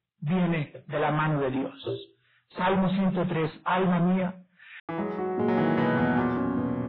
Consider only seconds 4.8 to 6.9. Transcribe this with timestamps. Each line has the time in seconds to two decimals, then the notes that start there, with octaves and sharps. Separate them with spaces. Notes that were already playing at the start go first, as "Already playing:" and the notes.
4.89 E3
4.98 F#3 G#3
5.18 F#4
5.38 A#2 G#3
5.48 F#3
5.57 D#3 E3
5.78 B2 B3
5.97 E2 B2
6.17 A#2 F#3
6.36 C#4
6.57 B2